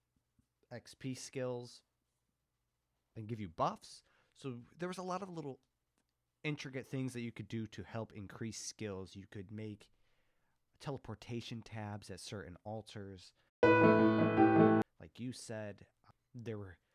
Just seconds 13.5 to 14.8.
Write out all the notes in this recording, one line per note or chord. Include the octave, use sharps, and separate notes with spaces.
A2 B4
E3 A3
A2
E3 A3
A2 G4
E3 A3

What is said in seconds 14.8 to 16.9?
like you said. There were